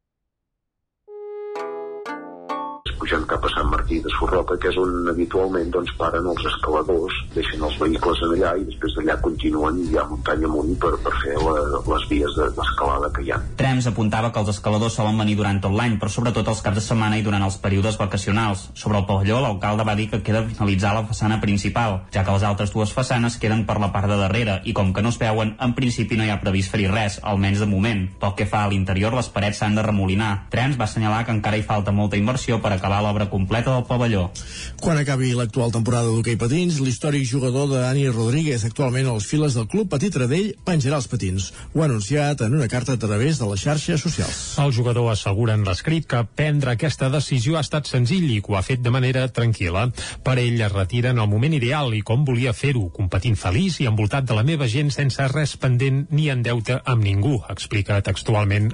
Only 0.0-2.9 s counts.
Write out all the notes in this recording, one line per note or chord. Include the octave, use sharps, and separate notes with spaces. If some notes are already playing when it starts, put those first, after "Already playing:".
G#4
C3 E3
F2 A#3 D4
C4 D4 C#6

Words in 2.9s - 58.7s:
és pujant cap a Sant Martí de Sorroca, que és on habitualment doncs, paren els escaladors, deixen els vehicles en allà i després d'allà continuen ja muntanya amunt per, per fer la, les vies de- d'escalada que hi ha. Trems apuntava que els escaladors solen venir durant tot l'any, però sobretot els caps de setmana i durant els períodes vacacionals. Sobre el pavelló, l'alcalde va dir que queda finalitzar la façana principal, ja que les altres dues façanes queden per la part de darrere i com que no es veuen, en principi no hi ha previst fer res, almenys de moment. Pel que fa a l'interior, les parets s'han de remolinar. Trems va assenyalar que encara hi falta molta inversió per acabar l'obra completa del pavelló. Quan acabi l'actual temporada d'hoquei patins, l'històric jugador de Dani Rodríguez, actualment a les files del club Petit Radell, penjarà els patins. Ho ha anunciat en una carta a través de les xarxes socials. El jugador assegura en l'escrit que prendre aquesta decisió ha estat senzill i que ho ha fet de manera tranquil·la. Per ell es retira en el moment ideal i com volia fer-ho, competint feliç i envoltat de la meva gent sense res pendent ni en deute amb ningú, explica textualment